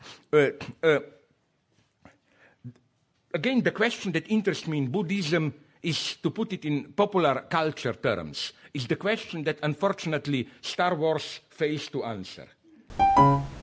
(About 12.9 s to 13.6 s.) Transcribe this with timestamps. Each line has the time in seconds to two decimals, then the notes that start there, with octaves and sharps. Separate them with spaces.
12.99 G5
13.17 C#3 B5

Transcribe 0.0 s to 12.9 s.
uh, uh, again, the question that interests me in Buddhism is, to put it in popular culture terms, is the question that unfortunately Star Wars fails to answer.